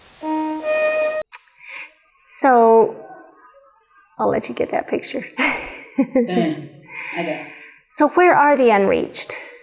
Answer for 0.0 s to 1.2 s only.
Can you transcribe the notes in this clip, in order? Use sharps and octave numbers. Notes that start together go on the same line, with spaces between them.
D#4
D#5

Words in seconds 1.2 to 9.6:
so I'll let you get that picture. Okay. So, where are the unreached?